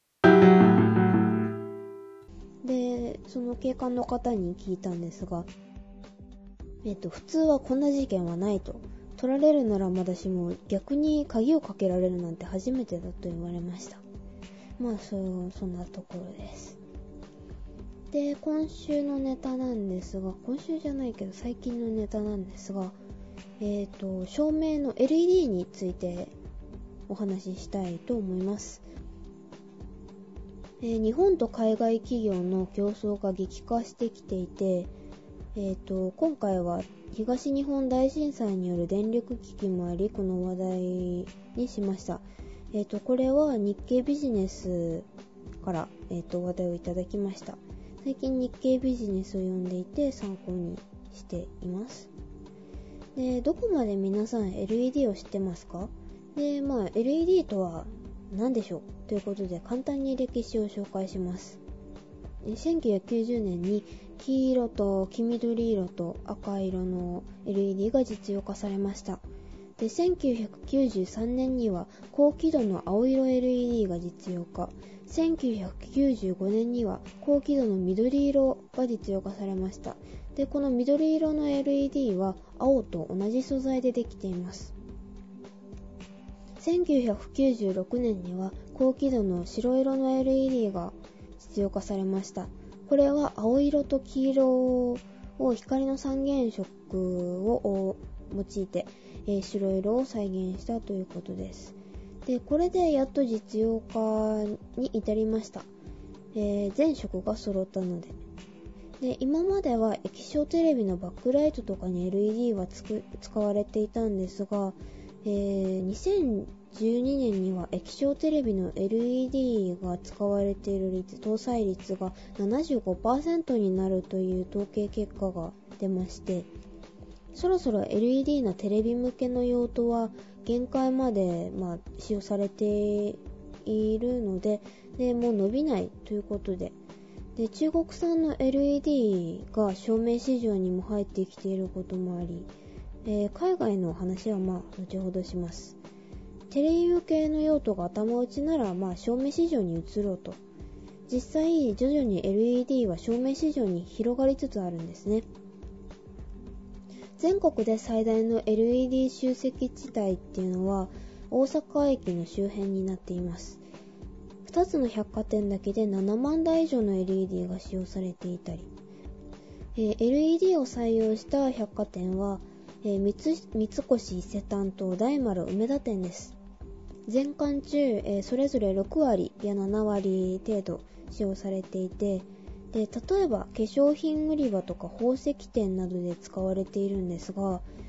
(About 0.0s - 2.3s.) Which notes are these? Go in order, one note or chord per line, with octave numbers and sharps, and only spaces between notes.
F#3 E4 G4
F#3
A2
A2
F#3
A2